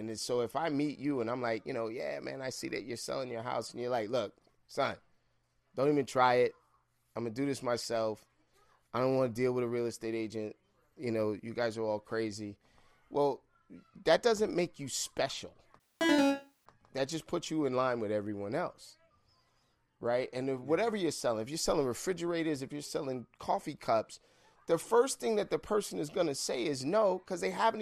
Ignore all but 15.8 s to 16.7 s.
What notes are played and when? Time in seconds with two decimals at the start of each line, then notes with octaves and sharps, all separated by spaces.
16.01 E4
16.09 D4
16.18 C#4